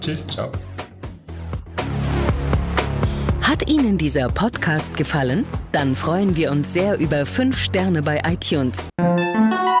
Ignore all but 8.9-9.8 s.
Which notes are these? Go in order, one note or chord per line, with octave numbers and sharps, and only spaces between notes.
F3
A5
A3
F#4
B5